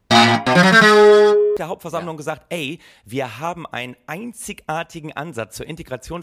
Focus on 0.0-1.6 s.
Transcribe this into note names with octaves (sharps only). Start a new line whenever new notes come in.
A2
B2
F3
F#3
A3
G#3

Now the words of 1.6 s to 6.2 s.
der Hauptversammlung gesagt, ey, wir haben einen einzigartigen Ansatz zur Integration